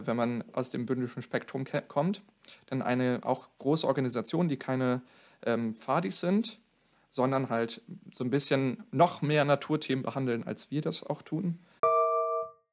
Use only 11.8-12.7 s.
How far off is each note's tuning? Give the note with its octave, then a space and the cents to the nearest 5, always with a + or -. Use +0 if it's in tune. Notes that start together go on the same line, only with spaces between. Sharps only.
A#4 +0 E5 -25 D6 +0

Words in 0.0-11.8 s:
wenn man aus dem bündischen Spektrum kommt. Denn eine auch große Organisation, die keine ähm, Pfadis sind, sondern halt so ein bisschen noch mehr Naturthemen behandeln, als wir das auch tun,